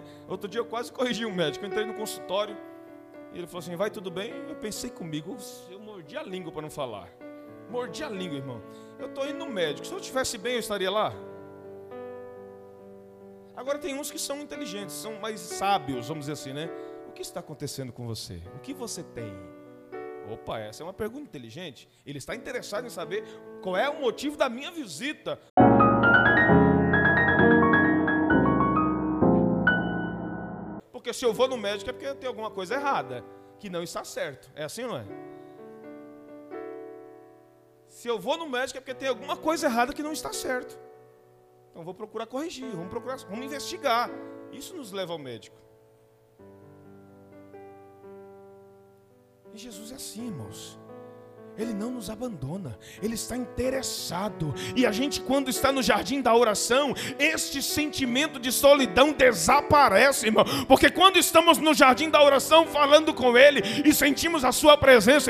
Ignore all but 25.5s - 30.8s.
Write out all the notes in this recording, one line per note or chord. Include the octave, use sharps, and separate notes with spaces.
C2 A#2 G#3 C#4 F#5
D#6
F6
F#6
G#6
A#6
F2 C#3 G#3
G#6
G#6
A#6
G#6
F#2 D#3 A#3 G#6
G#6
C#6
G#6
A#6
G#6
C#2 C3 D#3 F#3 C4 F#6
C#6
C#6
D#6
C2 A#2 F3 G#3 C4
F#6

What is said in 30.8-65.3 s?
Porque se eu vou no médico é porque tem alguma coisa errada, que não está certo. É assim não é? Se eu vou no médico é porque tem alguma coisa errada que não está certo. Então vou procurar corrigir, vamos procurar, vamos investigar. Isso nos leva ao médico. E Jesus é assim, irmãos. Ele não nos abandona, Ele está interessado. E a gente, quando está no jardim da oração, este sentimento de solidão desaparece, irmão. Porque quando estamos no jardim da oração, falando com Ele e sentimos a Sua presença,